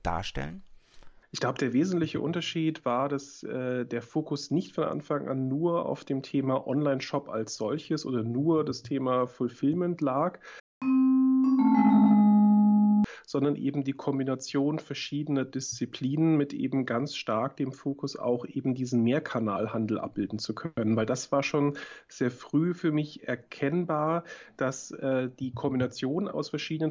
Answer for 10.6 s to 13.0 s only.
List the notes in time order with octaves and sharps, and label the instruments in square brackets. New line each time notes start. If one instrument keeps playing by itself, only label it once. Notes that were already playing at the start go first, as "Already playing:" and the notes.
[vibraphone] C4
C#4
A3
G#3
G#3
G#3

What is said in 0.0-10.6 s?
darstellen? Ich glaube, der wesentliche Unterschied war, dass äh, der Fokus nicht von Anfang an nur auf dem Thema Online-Shop als solches oder nur das Thema Fulfillment lag,